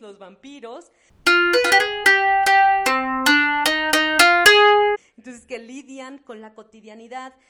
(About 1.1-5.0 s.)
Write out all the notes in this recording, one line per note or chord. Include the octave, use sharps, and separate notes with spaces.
F4
B4
F4
G4
G#4
G4
G4
C4
D4
D#4
D#4
F4
G#4